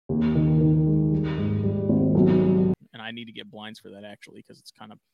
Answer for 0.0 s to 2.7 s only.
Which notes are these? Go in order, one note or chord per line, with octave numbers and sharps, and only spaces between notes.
D#2
D#3
D#3
G#3
G3
G#2
G3
G#1
B1
G3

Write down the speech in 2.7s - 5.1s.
and I need to get blinds for that actually because it's kind of